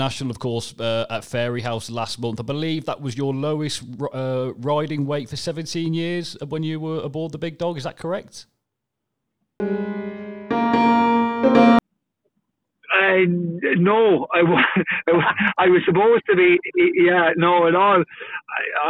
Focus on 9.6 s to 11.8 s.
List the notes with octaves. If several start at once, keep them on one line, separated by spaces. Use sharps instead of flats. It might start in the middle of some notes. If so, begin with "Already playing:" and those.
Already playing: G3 G#3
A#3
A#3
C4
A#3